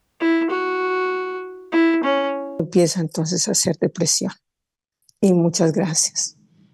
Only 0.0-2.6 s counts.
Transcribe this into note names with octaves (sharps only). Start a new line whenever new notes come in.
E4
F#4
E4
C#4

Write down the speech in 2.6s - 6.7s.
empieza entonces a ser depresión? Y muchas gracias.